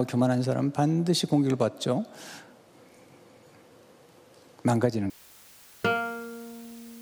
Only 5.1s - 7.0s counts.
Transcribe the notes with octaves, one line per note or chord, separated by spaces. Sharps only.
A#3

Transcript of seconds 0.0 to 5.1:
교만한 사람은 반드시 공격을 받죠. 망가지는